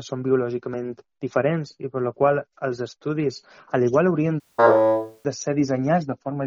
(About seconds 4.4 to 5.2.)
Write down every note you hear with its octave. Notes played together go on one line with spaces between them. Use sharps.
A#2
A2